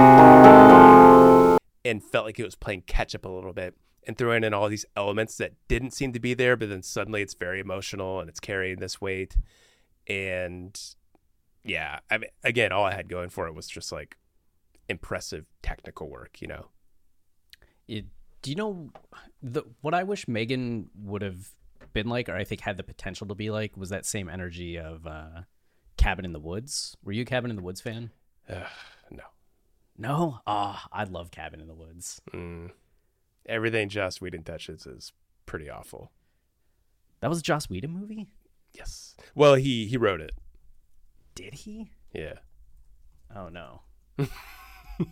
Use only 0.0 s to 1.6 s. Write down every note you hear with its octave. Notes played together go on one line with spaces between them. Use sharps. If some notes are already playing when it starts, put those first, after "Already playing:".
Already playing: C3 F#4 G#4
D#3
G#3 A4
F3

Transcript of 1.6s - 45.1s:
and felt like it was playing catch up a little bit and throwing in all these elements that didn't seem to be there, but then suddenly it's very emotional and it's carrying this weight. And yeah, I mean, again, all I had going for it was just like impressive technical work, you know? It, do you know the what I wish Megan would have been like, or I think had the potential to be like, was that same energy of uh, Cabin in the Woods? Were you a Cabin in the Woods fan? No. No. Ah, I love Cabin in the Woods. Mm. Everything Joss Whedon touches is pretty awful. That was a Joss Whedon movie. Yes. Well, he he wrote it. Did he? Yeah. Oh no.